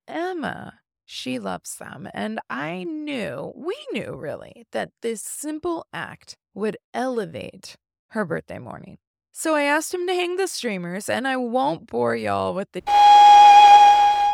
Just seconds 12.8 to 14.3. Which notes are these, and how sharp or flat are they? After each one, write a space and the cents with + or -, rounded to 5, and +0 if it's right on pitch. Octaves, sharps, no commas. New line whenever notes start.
G#5 -15